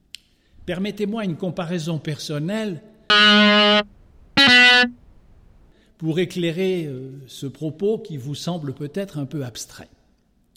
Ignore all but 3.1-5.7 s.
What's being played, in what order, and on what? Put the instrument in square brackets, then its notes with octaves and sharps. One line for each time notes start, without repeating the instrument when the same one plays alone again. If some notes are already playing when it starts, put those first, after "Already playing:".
Already playing: [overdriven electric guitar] G#3
C#4
B3